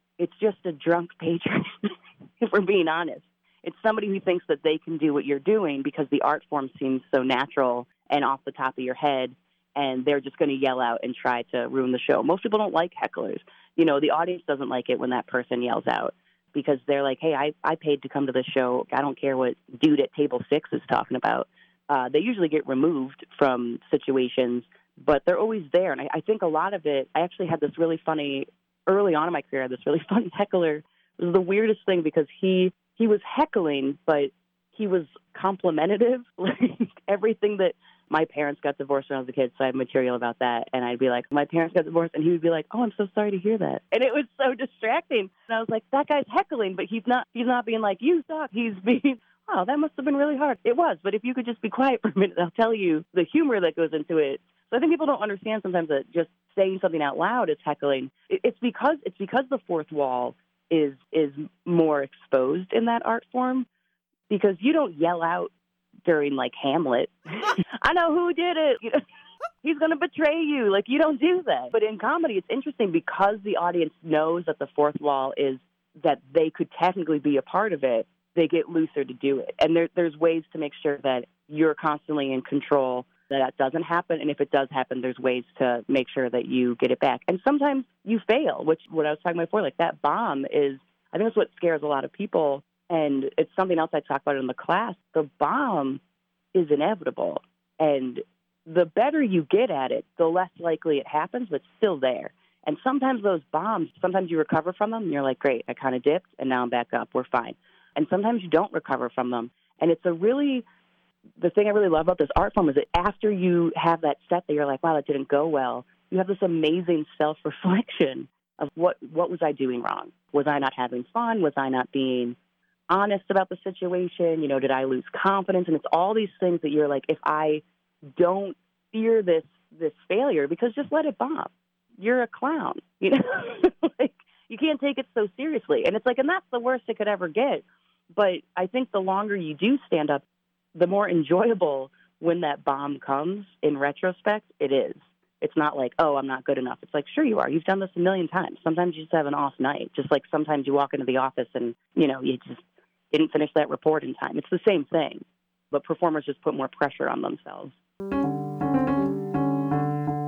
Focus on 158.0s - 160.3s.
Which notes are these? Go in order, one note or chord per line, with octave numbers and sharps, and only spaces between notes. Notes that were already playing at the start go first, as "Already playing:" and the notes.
Already playing: G3
C#4
D3
D3 C#4
C4
C#4
G3
D3 C#4
D3
D3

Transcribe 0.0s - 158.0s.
it's just a drunk patron. if we're being honest, it's somebody who thinks that they can do what you're doing because the art form seems so natural and off the top of your head and they're just going to yell out and try to ruin the show. Most people don't like hecklers. You know, the audience doesn't like it when that person yells out because they're like, "Hey, I I paid to come to the show. I don't care what dude at table 6 is talking about." Uh, they usually get removed from situations, but they're always there. And I, I think a lot of it. I actually had this really funny early on in my career. I had this really funny heckler. It was the weirdest thing because he he was heckling, but he was complimentative, like everything that my parents got divorced when I was a kid, so I had material about that. And I'd be like, my parents got divorced, and he would be like, oh, I'm so sorry to hear that. And it was so distracting. And I was like, that guy's heckling, but he's not. He's not being like, you suck. He's being, wow, that must have been really hard. It was, but if you could just be quiet for a minute, I'll tell you the humor that goes into it. So I think people don't understand sometimes that just saying something out loud is heckling. It's because it's because the fourth wall is is more exposed in that art form because you don't yell out during like Hamlet. I know who did it. You know, he's going to betray you. Like you don't do that. But in comedy, it's interesting because the audience knows that the fourth wall is that they could technically be a part of it. They get looser to do it, and there, there's ways to make sure that you're constantly in control that doesn't happen. And if it does happen, there's ways to make sure that you get it back. And sometimes you fail, which what I was talking about before, like that bomb is, I think that's what scares a lot of people. And it's something else I talk about in the class. The bomb is inevitable. And the better you get at it, the less likely it happens, but still there. And sometimes those bombs, sometimes you recover from them and you're like, great, I kind of dipped and now I'm back up. We're fine. And sometimes you don't recover from them. And it's a really the thing I really love about this art form is that after you have that set that you're like, wow, that didn't go well, you have this amazing self reflection of what what was I doing wrong? Was I not having fun? Was I not being honest about the situation? You know, did I lose confidence? And it's all these things that you're like, if I don't fear this this failure, because just let it bomb. You're a clown, you know. like you can't take it so seriously. And it's like, and that's the worst it could ever get. But I think the longer you do stand up the more enjoyable when that bomb comes in retrospect, it is. It's not like, oh, I'm not good enough. It's like, sure you are. You've done this a million times. Sometimes you just have an off night. Just like sometimes you walk into the office and, you know, you just didn't finish that report in time. It's the same thing. But performers just put more pressure on themselves.